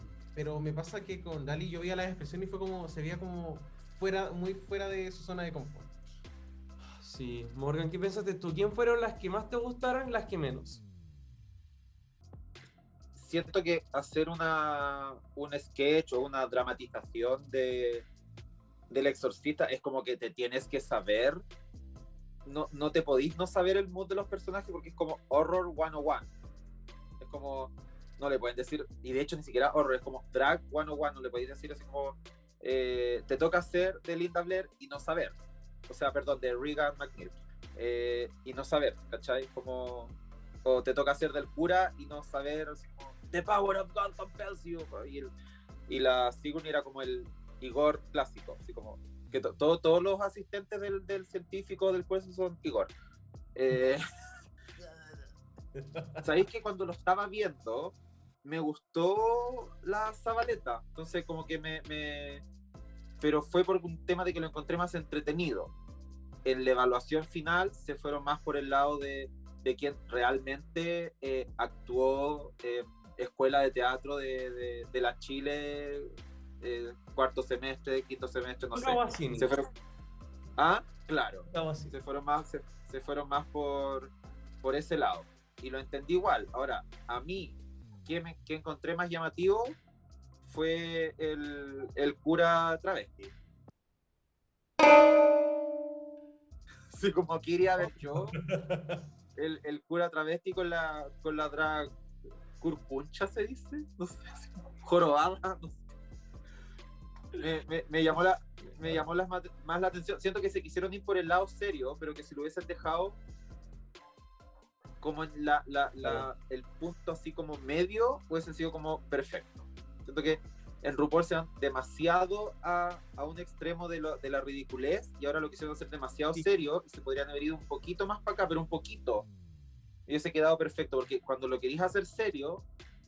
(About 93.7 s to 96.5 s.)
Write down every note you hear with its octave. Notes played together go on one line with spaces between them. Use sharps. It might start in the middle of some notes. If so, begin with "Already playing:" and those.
D4 D#4